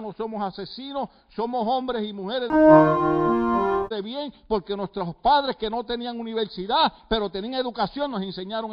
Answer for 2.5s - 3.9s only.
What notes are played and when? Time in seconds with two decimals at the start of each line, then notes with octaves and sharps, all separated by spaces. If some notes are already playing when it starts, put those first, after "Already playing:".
Already playing: D#4
2.68 D#3 F4
2.97 D#3
3.25 A#3
3.52 G3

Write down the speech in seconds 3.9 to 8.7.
de bien, porque nuestros padres que no tenían universidad, pero tenían educación, nos enseñaron